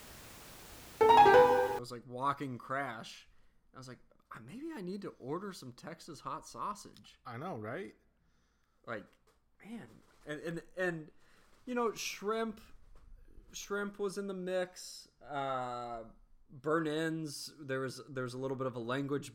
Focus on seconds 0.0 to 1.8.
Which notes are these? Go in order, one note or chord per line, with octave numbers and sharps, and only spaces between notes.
A4
A#5
G#5
G4
B4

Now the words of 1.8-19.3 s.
was like walking crash. I was like, "Ah, maybe I need to order some Texas hot sausage. I know, right? Like, man, and and and you know, shrimp, shrimp was in the mix. Uh, burnt ends. There was there was a little bit of a language